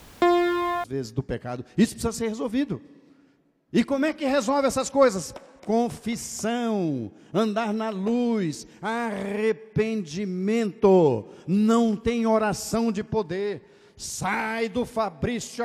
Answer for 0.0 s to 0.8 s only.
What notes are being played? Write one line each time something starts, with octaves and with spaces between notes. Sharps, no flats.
F4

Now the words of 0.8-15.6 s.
vezes, do pecado. Isso precisa ser resolvido. E como é que resolve essas coisas? Confissão, andar na luz, arrependimento. Não tem oração de poder. Sai do Fabrício